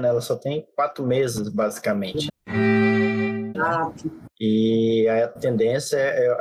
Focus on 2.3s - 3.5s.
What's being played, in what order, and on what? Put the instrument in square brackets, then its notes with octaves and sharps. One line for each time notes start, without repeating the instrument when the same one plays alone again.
[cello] A2 G4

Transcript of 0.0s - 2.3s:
né? Ela só tem quatro meses, basicamente.